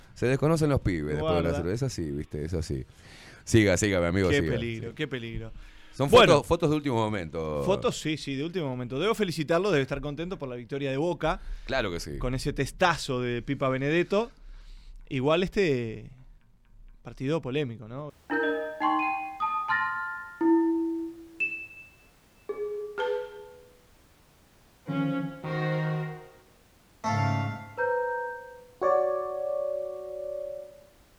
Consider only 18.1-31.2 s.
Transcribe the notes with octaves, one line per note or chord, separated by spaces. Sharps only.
D4 E4 A#4 G6
D#5
D#4 G5 C6 C#6
G5 D#7
A5 D#6
A5 C6 F6 A6 A#6
E4
E7
G#4
G#4 B4 A5
D#3 F3 C#4
D#3 F#4 A#4 C5
G#2 C#3 A3 A4 F5
B4 C5 A#5 G6
F#4 C#5 D5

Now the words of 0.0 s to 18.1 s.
Se desconocen los pibes después de la cerveza. Es así, viste, es así. Siga, siga, mi amigo. Qué siga. peligro, qué peligro. Son Bueno. fotos, fotos de último momento. Fotos, sí, sí, de último momento. Debo felicitarlo, debe estar contento por la victoria de Boca. Claro que sí. Con ese testazo de Pipa Benedetto. Igual este partido polémico, ¿no?